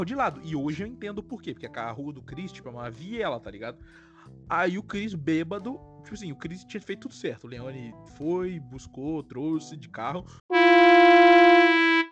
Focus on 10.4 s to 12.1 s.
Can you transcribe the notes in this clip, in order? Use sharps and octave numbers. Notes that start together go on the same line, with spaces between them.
E4 F4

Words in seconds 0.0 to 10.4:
de lado". E hoje eu entendo por quê, porque a rua do Cris, tipo, é uma viela, tá ligado? Aí o Cris bêbado, tipo assim, o Cris tinha feito tudo certo. O Leone foi, buscou, trouxe de carro.